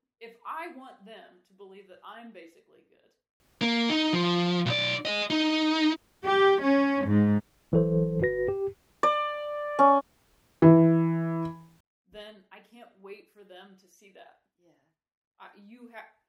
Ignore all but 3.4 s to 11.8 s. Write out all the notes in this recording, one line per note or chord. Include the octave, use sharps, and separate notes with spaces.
A#3
D#4
F3
B1 D5
G#4 D#5
D#4
G4
C#4
G#2
A1 E3 F#3 A4 C5
G1 F#4 B4 A#6
G4
D5
C#4
E3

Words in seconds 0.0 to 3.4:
If I want them to believe that I'm basically good,